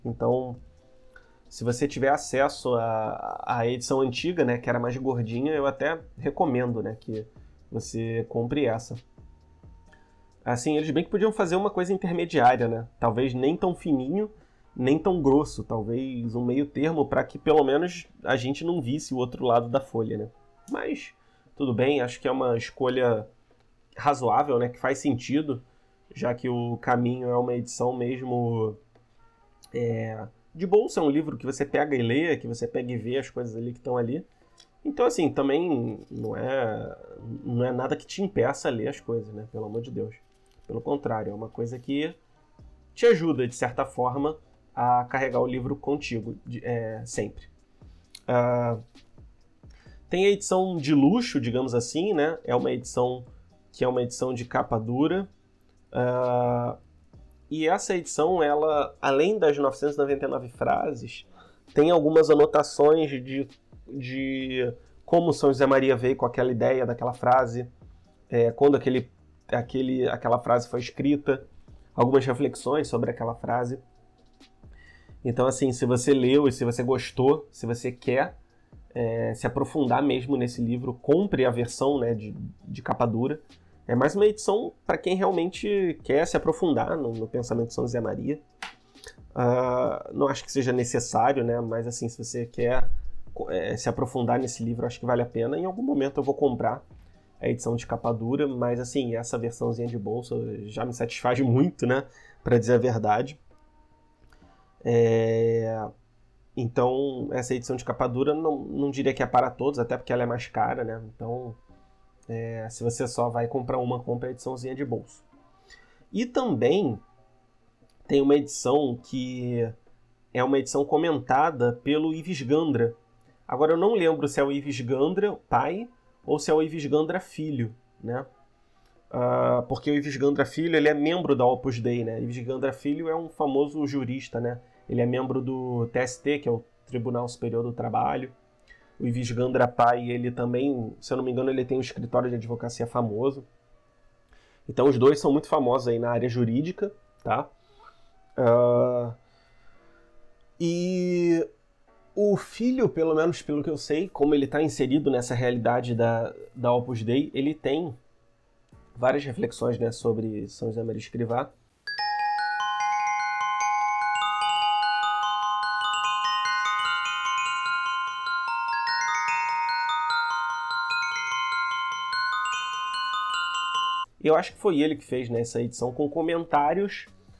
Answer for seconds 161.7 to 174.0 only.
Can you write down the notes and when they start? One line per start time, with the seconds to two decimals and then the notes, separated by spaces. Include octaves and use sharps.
161.87 G#6
161.98 G#5 A#6
162.19 G#5
162.38 F#6
162.60 C6
162.80 G#5 C7
162.92 C#7
163.00 G#5
163.07 C7
163.20 F#6
163.41 C6
163.61 G#5 C#7
163.81 G#5
163.88 C#7
164.02 F#6
164.15 F7
164.22 D#6
164.41 G#5 F#7
164.49 F7
164.56 F#7
164.62 G#5
164.83 F#6
165.03 D#6
165.23 C6
165.43 C6
165.63 F#6
165.81 D#6 F#7
165.93 F7
166.04 C6 D#7
166.24 C6 A#6
166.45 F#6 C7
166.65 D#6 C#7
166.79 F#7
166.85 F6 F7
167.05 C6 D#7
167.25 C6 C#7
167.38 D#7
167.46 F6 F7
167.66 F6
167.86 C6
168.07 C6
168.27 F6
168.48 A#5
168.68 A#5 G#6
168.87 F#6 A#6
169.01 C7
169.08 D#6
169.15 C#7
169.28 A#5 D#7
169.49 A#5
169.69 F#6
169.89 D#6
170.10 F6
170.30 C6
170.50 C6
170.71 F6
170.90 F6 D#7
171.02 C#7
171.12 C6 C7
171.27 C6 C#7
171.52 F6
171.71 C6
171.92 C6
172.13 F#6
172.33 D#6
172.45 F7
172.52 C6 D#7
172.73 C6
172.94 F#6 F#7
173.13 D#6
173.30 F#7
173.34 F6 F7
173.54 C6 F7
173.74 C6 F#7